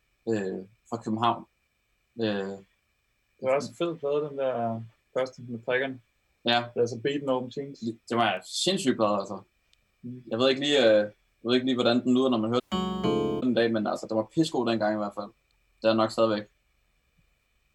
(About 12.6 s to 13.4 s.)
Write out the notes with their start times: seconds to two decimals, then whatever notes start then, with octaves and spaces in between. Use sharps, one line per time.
12.72 C#2 F#3
13.03 C#3 F3 A3 D#4 A4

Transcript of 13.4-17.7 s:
den i dag, men altså, det var pissegod dengang i hvert fald. Det er nok stadigvæk.